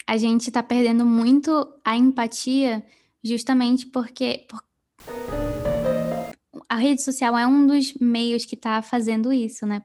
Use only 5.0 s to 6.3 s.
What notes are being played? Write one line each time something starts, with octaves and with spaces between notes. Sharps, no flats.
B3 A#4
D1 D4 G#4
B1
E3 A#3 F#4 D5
E4 C5 D#5
F5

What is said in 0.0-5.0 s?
A gente está perdendo muito a empatia justamente porque por,